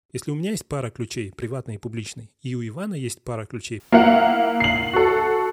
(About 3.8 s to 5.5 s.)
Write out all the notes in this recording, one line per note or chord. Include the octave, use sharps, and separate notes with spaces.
A#3 E4 A#4 F5 F#5
C7 F#7
F#4 A4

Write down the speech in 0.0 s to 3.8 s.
Если у меня есть пара ключей, приватный и публичный, и у Ивана есть пара ключей,